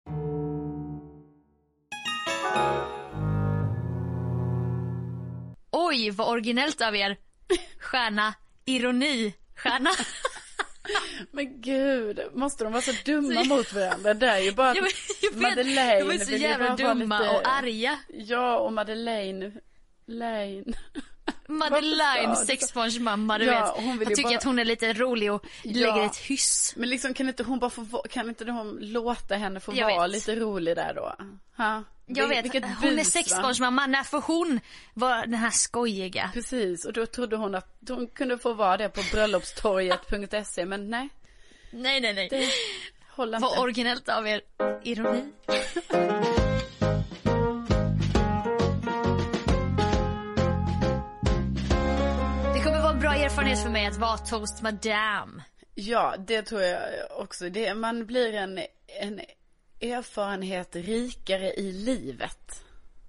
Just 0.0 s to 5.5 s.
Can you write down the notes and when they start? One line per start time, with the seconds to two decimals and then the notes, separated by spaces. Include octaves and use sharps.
0.06 D2 D#3
1.92 G#5
2.05 A#5 D#6
2.27 E4 C#5 A5
2.42 F#4 G#4 D6
2.54 C#2 A#3 C#4 G#5 D#6
3.12 G#1 D#3
3.71 F2 B2